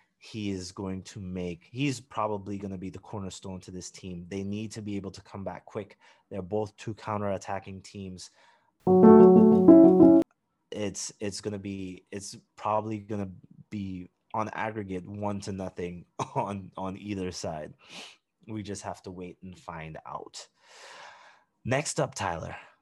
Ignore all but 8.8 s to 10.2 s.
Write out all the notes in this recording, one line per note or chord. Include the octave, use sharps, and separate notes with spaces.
F#3
A3 F#4
F#3
A3 F#4
F#3
C#4 E4
F#3
C#4 E4